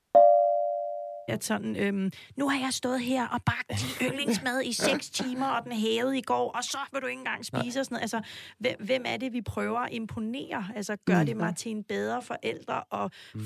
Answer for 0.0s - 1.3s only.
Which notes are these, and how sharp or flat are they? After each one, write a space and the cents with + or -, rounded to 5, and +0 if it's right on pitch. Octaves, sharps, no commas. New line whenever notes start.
D5 +0 F5 -20